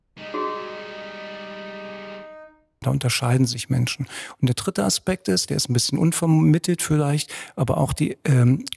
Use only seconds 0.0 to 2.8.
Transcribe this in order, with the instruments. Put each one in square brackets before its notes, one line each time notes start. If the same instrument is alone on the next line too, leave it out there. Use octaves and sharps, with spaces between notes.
[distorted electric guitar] G3 G#3 [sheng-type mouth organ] D#4
[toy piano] F#4 G#4